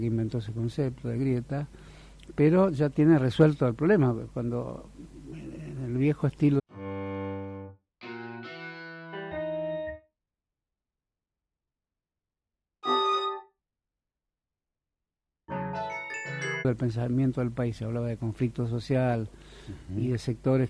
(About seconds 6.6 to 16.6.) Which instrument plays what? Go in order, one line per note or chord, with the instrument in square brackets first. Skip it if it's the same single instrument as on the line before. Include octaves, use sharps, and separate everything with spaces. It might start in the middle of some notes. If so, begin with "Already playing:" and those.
[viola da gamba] G2
[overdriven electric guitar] A#2 [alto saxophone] F#4
[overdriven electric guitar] E3
[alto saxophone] G3
[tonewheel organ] D#2 A#6 [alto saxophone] D#4
[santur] G4 D5 A5 [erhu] D#6
[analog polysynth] E2 C#3 F#3 [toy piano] E4 C#5 A5
[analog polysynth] A4 B4 E5 [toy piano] A5
[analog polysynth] A#5 [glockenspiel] C#7
[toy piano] A4 [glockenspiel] A6 E7
[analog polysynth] C#3 E3 B4
[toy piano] G4 A#4 [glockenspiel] G#6 C7 F#7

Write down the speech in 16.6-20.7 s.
del pensamiento del país se hablaba de conflicto social y de sectores